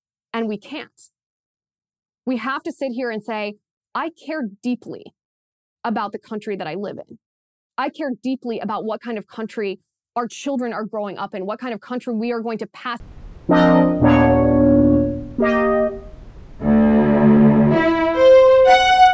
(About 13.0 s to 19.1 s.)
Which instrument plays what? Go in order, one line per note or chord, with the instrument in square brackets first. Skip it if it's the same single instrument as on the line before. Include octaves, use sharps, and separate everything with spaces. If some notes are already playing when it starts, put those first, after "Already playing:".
[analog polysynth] F3 C4 D4 A#4 D#5
D#2 A#2 B3 D4 C#5
A#3 G4 D#5
[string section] D2
E4
C5
F#5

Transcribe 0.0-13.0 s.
and we can't. We have to sit here and say, I care deeply about the country that I live in. I care deeply about what kind of country our children are growing up in, what kind of country we are going to pass